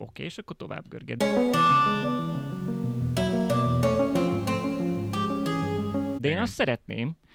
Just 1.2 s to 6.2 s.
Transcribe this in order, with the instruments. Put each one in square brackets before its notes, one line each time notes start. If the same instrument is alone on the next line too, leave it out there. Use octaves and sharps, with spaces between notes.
[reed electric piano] G#3 [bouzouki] C#4
[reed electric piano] B3
[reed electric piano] E3 [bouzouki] D4
[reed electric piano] C#3
G#3
B3
E3
C#3
F#3
A#3
B2
E2
[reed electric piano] F#3 [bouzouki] E4
[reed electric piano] A#3
[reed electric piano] B2 [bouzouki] D4
[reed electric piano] E2
[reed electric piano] A3 [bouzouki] C#4
[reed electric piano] C#4
[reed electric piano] F3 [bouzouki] C4
[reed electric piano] G#2
[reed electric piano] A3 [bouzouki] C4
[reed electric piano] C#4
F3
G#2
[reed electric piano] G#3 [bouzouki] G4
[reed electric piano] C#4
[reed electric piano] E3 [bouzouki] G#4
[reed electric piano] G2
G#3
C#4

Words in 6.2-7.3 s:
De én Igen. azt szeretném,